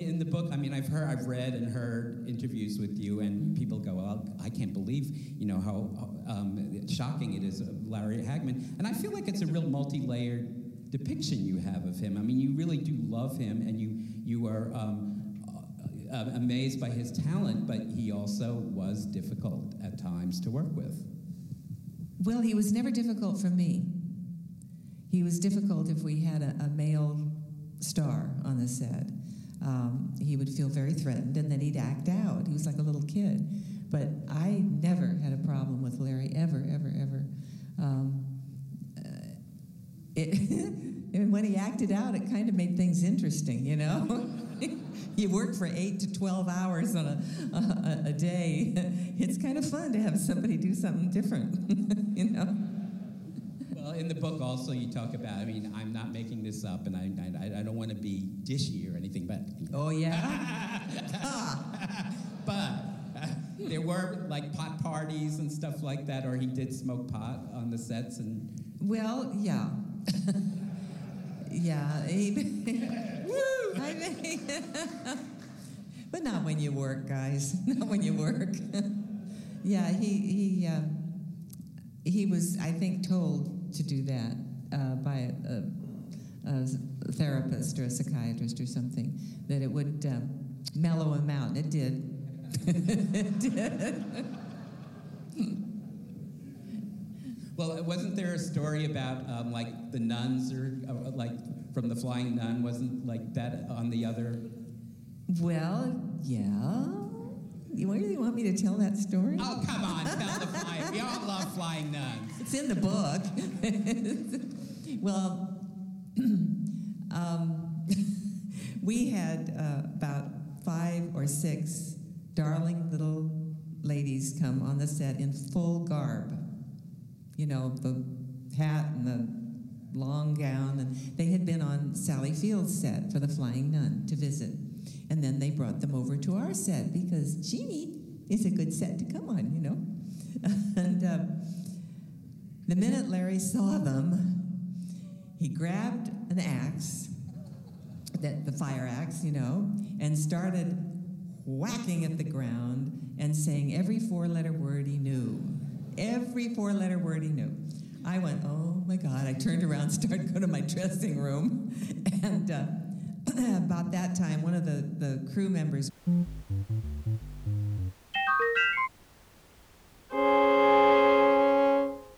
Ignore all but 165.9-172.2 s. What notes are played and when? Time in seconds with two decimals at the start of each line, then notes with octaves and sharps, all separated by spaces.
166.07 F3
166.26 G#1
166.49 G2
166.69 A2
166.83 D2
167.06 A2
167.20 G1
167.46 G#2
167.78 F#2
168.14 G5 A#6 E7 G7
168.27 C#6 D#6 G6
168.40 A#4 A#6
168.55 F6 G6 B6 E7 F7
168.73 C6 C7 C#7
170.15 C#4 G#4 C5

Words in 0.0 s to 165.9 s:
in the book, I mean, I've heard, I've read and heard interviews with you, and people go, "Well, I can't believe, you know, how um, shocking it is, of Larry Hagman." And I feel like it's a real multi-layered depiction you have of him. I mean, you really do love him, and you you are um, uh, amazed by his talent, but he also was difficult at times to work with. Well, he was never difficult for me. He was difficult if we had a, a male star on the set. Um, he would feel very threatened, and then he'd act out. He was like a little kid. But I never had a problem with Larry, ever, ever, ever. Um, uh, it, and when he acted out, it kind of made things interesting, you know? you work for eight to 12 hours on a, a, a day. It's kind of fun to have somebody do something different, you know? Well, in the book also you talk about. I mean, I'm not making this up, and I I, I don't want to be dishy or anything, but Oh, yeah? but there were like pot parties and stuff like that, or he did smoke pot on the sets, and Well, yeah. yeah. He, I mean, but not when you work, guys. Not when you work. yeah, he he uh, he was, I think, told to do that uh, by a, a, therapist or a psychiatrist or something that it would um, mellow him out, and it did. it did. Well, wasn't there a story about um, like the nuns or uh, like from the Flying Nun? Wasn't like that on the other? Well, yeah. You really want me to tell that story? Oh, come on, tell the flying. We all love flying nuns. It's in the book. well, um, we had uh, about five or six darling little ladies come on the set in full garb. You know, the hat and the long gown, and they had been on Sally Field's set for The Flying Nun to visit. And then they brought them over to our set because Jeannie is a good set to come on, you know. and uh, the minute Larry saw them, he grabbed an axe, that the fire axe, you know, and started whacking at the ground and saying every four-letter word he knew. Every four-letter word he knew. I went, oh my God. I turned around, started going to my dressing room, and uh, about that time, one of the, the crew members